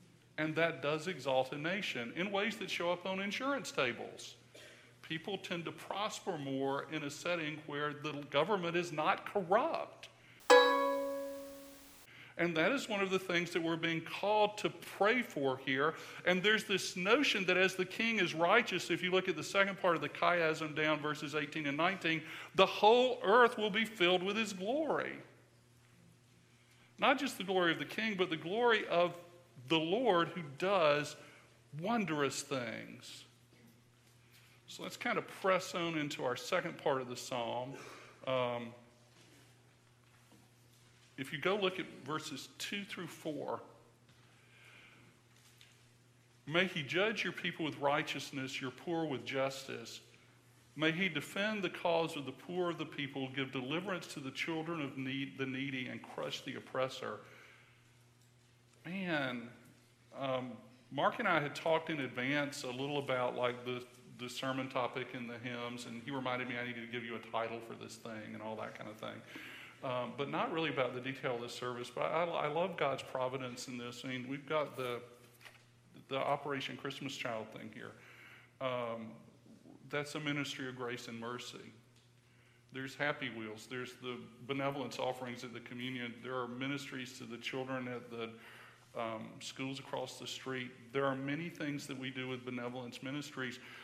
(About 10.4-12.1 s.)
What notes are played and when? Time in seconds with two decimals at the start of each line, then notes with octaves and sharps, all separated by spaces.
10.50 C#4 B4 C#5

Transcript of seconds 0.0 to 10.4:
And that does exalt a nation in ways that show up on insurance tables people tend to prosper more in a setting where the government is not corrupt.